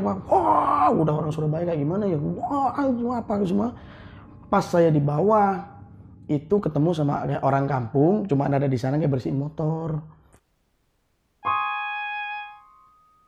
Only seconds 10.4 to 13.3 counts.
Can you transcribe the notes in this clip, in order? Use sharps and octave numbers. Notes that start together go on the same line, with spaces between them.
G#5 C6 C#6 D#6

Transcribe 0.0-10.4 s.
bang. Wah udah orang Surabaya kayak gimana ya? Wah itu apa semua. Pas saya di bawah itu ketemu sama orang kampung cuma ada di sana kayak bersihin motor.